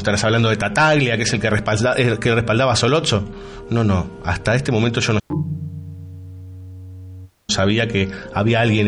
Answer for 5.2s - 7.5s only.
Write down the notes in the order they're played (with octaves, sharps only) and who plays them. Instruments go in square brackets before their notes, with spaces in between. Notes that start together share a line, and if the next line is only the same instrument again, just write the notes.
[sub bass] F#2 [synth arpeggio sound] D3 D#3 F3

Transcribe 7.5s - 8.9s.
sabía que había alguien